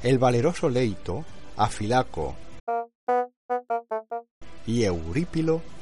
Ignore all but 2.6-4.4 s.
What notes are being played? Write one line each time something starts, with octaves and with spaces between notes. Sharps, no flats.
A#3
B3
B3
A#3
A3
A#3